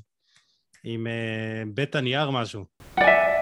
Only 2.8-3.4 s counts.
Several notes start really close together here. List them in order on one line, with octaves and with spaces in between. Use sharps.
F#5 D5 G#5 E5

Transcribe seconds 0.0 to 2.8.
עם בית הנייר משהו,